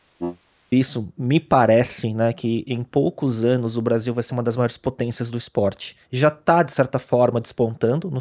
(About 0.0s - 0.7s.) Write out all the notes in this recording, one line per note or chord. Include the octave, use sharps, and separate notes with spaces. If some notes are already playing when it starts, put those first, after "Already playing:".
F2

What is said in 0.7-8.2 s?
isso, me parece né, que em poucos anos o Brasil vai ser uma das maiores potências do esporte. Já está, de certa forma, despontando, no